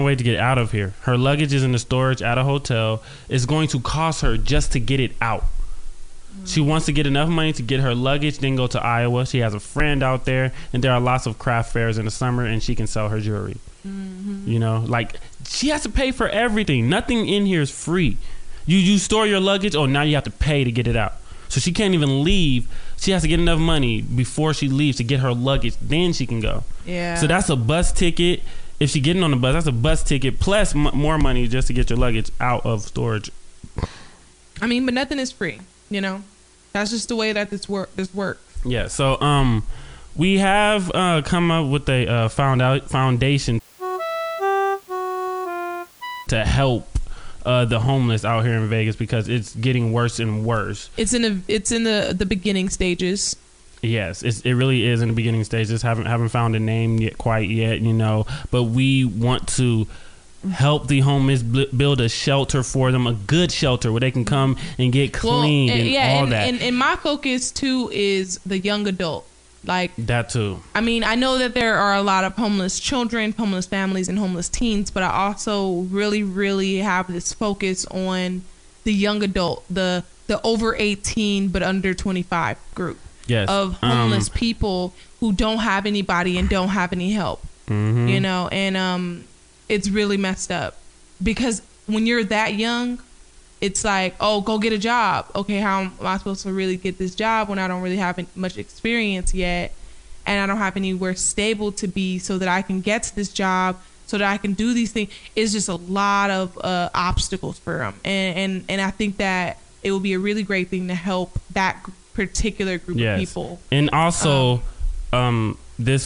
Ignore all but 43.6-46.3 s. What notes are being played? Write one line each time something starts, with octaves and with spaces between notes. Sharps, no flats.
F#4
E5
G4
F#4
F4
B5